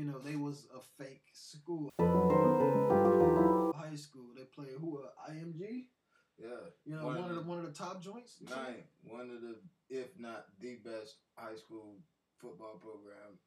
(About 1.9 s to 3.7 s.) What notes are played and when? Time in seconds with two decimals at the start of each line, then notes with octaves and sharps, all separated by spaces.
1.99 F2 A4 B4
2.14 F#3
2.30 D#3 A#4 C5
2.44 B3
2.60 C#3 A4 B4
2.75 G#3
2.90 G2 F4 G4
3.04 F#3 F4 G4
3.20 E2 D#4 F4
3.36 F#3 E4